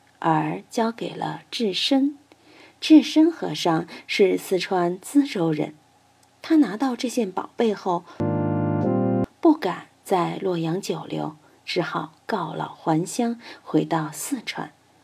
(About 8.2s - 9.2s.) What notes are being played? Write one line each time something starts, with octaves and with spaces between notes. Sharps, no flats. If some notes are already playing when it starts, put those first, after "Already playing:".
Already playing: G#2 D#3 A#3 D4 F4
A#2 G3 C4 F4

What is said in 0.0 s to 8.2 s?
而交给了智深。智深和尚是四川资州人，他拿到这件宝贝后，